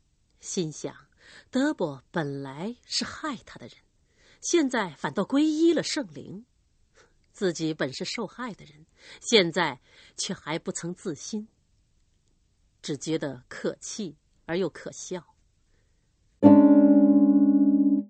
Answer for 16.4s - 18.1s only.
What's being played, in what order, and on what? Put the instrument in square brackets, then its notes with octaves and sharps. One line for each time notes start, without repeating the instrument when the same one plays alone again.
[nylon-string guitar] G#3 A#3 C#4 D4 D5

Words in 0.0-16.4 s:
心想。德伯本来是害他的人，现在反倒皈依了圣灵。自己本是受害的人，现在却还不曾自新，只觉得可气而又可笑。